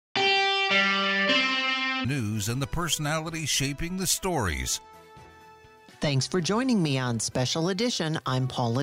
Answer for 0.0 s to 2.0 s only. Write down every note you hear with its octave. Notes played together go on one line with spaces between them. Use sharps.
G4
G3
C4